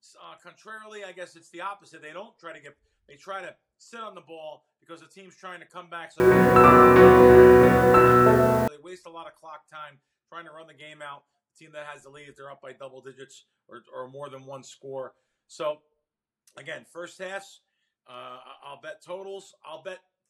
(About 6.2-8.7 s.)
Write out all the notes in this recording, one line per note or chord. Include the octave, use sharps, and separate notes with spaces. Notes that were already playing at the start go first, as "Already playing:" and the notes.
Already playing: B2 F#3 B3
F#3 B3
E6
B2 D6
F#3 B3
B2
F#3 B3
B2 E6
A3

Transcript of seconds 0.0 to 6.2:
uh, contrarily, I guess it's the opposite. They don't try to get. They try to sit on the ball because the team's trying to come back, so